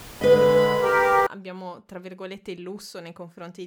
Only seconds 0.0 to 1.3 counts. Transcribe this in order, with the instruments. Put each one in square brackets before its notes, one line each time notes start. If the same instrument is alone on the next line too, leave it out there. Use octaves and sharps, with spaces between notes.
[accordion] D3 G#3 B5 [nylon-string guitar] B4 D#5
[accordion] G4 A#4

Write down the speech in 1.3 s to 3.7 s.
abbiamo tra virgolette il lusso nei confronti